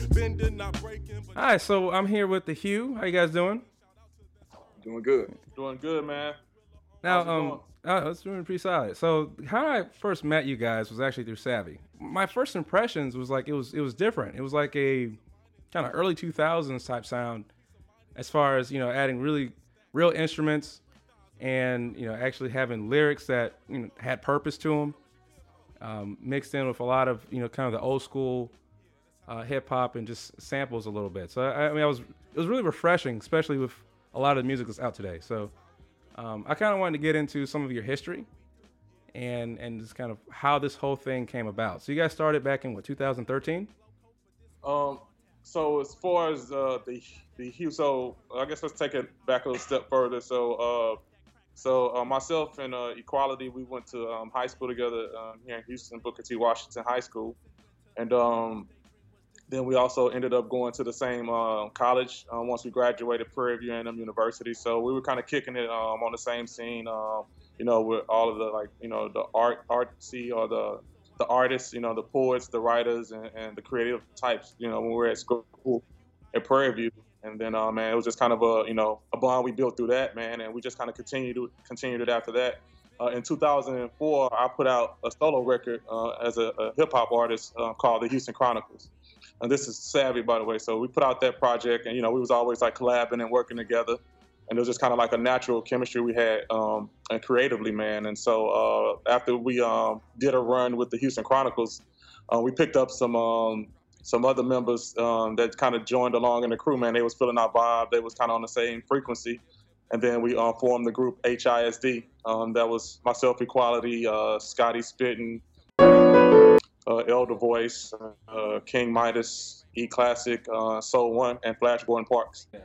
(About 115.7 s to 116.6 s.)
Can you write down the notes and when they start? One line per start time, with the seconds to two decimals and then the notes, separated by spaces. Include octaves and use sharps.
115.79 F3 B3 D4 C#5
116.14 B4
116.32 A4